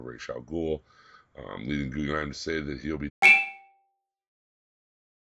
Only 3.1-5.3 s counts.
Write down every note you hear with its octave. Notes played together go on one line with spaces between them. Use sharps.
G5 C#7 D7 E7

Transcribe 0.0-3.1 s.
Ra's al Ghul, um, leading Guggenheim to say that he'll be